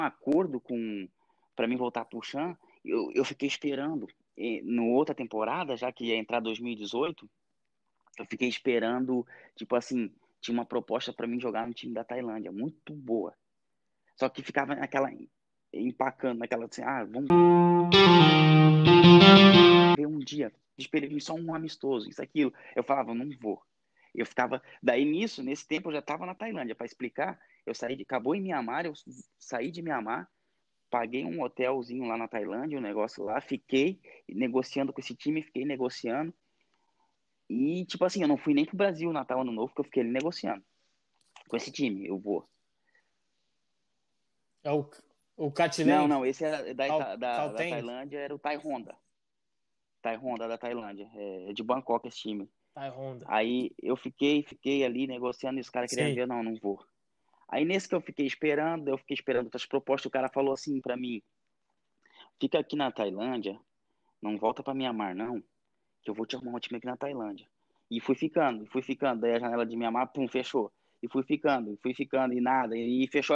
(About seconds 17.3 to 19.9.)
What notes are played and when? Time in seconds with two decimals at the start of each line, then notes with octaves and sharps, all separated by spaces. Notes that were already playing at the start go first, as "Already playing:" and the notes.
Already playing: F3
17.94 G3
18.06 F3
18.20 D#3
18.87 F3
19.04 F3
19.21 G3
19.37 G3
19.55 F3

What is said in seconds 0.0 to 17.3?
acordo com, pra mim voltar pro Chan. Eu, eu fiquei esperando, e, no outra temporada, já que ia entrar 2018, eu fiquei esperando, tipo assim, tinha uma proposta pra mim jogar no time da Tailândia, muito boa. Só que ficava naquela empacando, naquela assim, ah, vamos